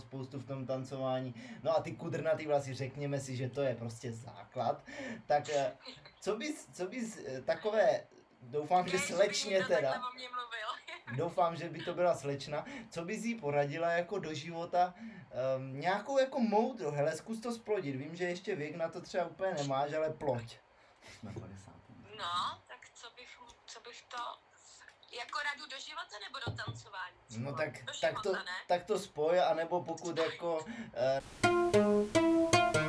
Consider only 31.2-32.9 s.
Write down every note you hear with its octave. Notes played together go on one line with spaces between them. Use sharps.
F4
G#3
E4
F4
D#3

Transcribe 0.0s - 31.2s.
spoustu v tom tancování. No a ty kudrnatý vlasy, řekněme si, že to je prostě základ. Tak eh, co bys, co bys eh, takové, doufám, že slečně teda, doufám, že by to byla slečna, co bys jí poradila jako do života, um, nějakou jako moudro, hele, zkus to splodit, vím, že ještě věk na to třeba úplně nemáš, ale ploď. Jsme 50. No, tak co bych, co bych to... Jako radu do života nebo do tancování? No tak, do tak, to, života, ne? tak to spoj, anebo pokud jako eh,